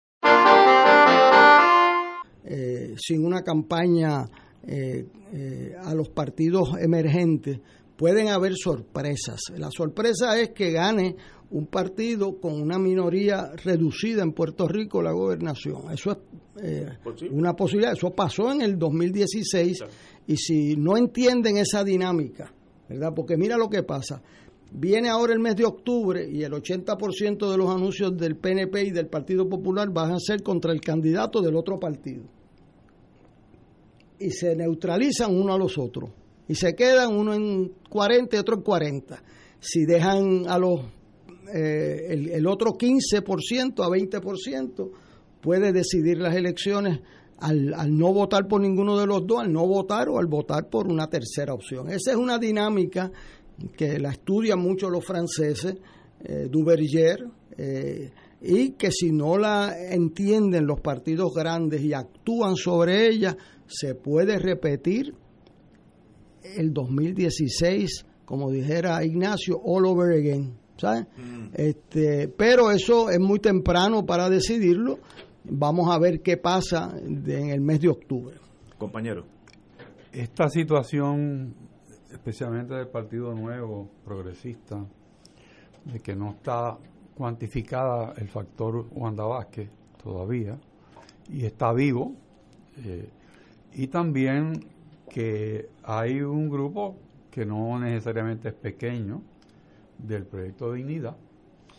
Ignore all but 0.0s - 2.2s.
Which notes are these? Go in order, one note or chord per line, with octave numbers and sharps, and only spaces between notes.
A#3 D4 F4
A#3 D4 G4
C4
G3 A#3 D4
F3 A3 C4
G3 A#3 D4
F4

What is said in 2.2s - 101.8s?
eh, sin una campaña eh, eh, a los partidos emergentes, pueden haber sorpresas. La sorpresa es que gane un partido con una minoría reducida en Puerto Rico la gobernación. Eso es eh, una posibilidad. Eso pasó en el 2016 y si no entienden esa dinámica, ¿verdad? Porque mira lo que pasa. Viene ahora el mes de octubre y el 80% de los anuncios del PNP y del Partido Popular van a ser contra el candidato del otro partido y se neutralizan uno a los otros y se quedan uno en 40 y otro en 40. Si dejan a los eh, el, otro 15% a 20%, puede decidir las elecciones al, al, no votar por ninguno de los dos, al no votar o al votar por una tercera opción. Esa es una dinámica que la estudian mucho los franceses, eh, eh, y que si no la entienden los partidos grandes y actúan sobre ella, se puede repetir el 2016, como dijera Ignacio, all over again. ¿sabes? Mm. Este, pero eso es muy temprano para decidirlo. Vamos a ver qué pasa en el mes de octubre. Compañero. Esta situación, especialmente del Partido Nuevo Progresista, de que no está cuantificada el factor Wanda Vázquez todavía y está vivo. Eh, y también que hay un grupo que no necesariamente es pequeño del proyecto de Dignidad